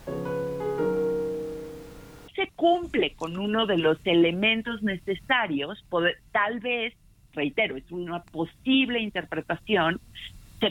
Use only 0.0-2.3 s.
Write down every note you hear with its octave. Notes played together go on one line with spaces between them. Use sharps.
C#3 F3 B3 C#5
B4
G#4
D#3 F#3 C#4 A#4
A#4